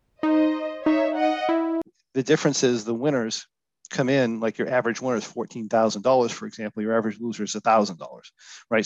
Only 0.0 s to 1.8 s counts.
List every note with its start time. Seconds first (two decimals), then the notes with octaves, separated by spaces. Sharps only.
0.23 D#4 C5 D#5
0.86 D#4 C#5 E5
1.17 D#5 F#5
1.49 E4